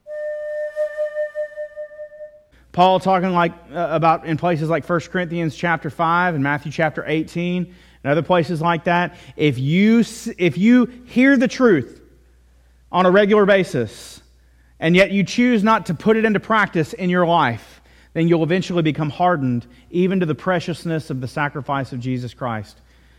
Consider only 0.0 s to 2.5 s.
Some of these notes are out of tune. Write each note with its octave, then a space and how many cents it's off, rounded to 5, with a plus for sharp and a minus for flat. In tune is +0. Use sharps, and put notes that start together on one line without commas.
D5 +40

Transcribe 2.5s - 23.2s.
Paul talking like uh, about in places like 1 Corinthians chapter 5 and Matthew chapter 18 and other places like that, if you if you hear the truth on a regular basis and yet you choose not to put it into practice in your life, then you'll eventually become hardened even to the preciousness of the sacrifice of Jesus Christ.